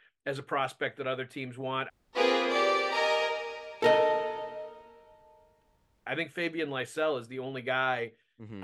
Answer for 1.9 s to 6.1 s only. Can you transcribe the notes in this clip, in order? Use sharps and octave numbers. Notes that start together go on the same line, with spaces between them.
A#3 C4 F4 G#4 A#4 B4
G4 D5
A#4 D#5 G#5 A#5
A4 A#4 D#5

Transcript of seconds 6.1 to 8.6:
I think Fabian Lysell is the only guy mm-hmm.